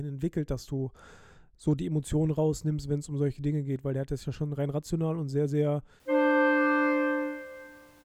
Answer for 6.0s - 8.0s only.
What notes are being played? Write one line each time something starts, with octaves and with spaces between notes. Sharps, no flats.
D4 C5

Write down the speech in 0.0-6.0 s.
entwickelt, dass du so die Emotionen rausnimmst, wenn es um solche Dinge geht, weil der hat das ja schon rein rational und sehr, sehr